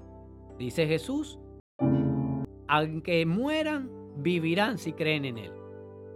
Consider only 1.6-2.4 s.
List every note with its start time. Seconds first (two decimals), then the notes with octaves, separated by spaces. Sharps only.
1.79 F1 E2 C#3 E3 D5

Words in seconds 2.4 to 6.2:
aunque mueran, vivirán si creen en Él.